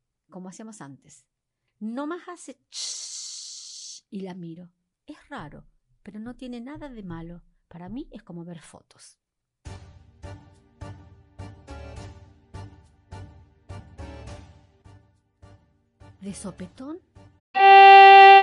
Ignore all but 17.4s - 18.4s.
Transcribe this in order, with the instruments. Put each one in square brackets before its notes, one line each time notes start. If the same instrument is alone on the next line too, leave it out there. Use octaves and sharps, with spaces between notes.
[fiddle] G4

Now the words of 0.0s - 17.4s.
Como hacíamos antes. No más hace y la miro. Es raro, pero no tiene nada de malo. Para mí es como ver fotos. De sopetón